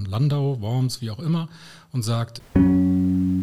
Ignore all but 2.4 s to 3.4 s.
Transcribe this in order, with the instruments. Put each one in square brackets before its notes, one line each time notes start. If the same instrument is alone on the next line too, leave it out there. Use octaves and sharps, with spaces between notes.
[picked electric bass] F#2 F#3 C#4